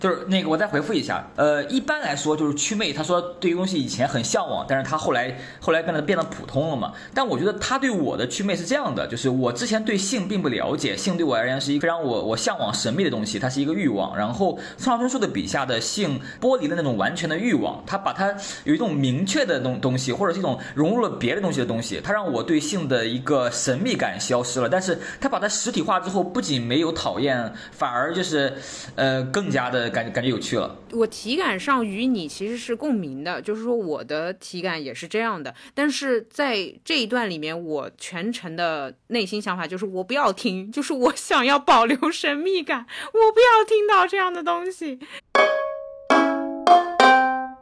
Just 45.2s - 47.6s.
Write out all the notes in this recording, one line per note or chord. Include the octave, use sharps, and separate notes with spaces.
C#5 D#5
C#4 E4
F4
C4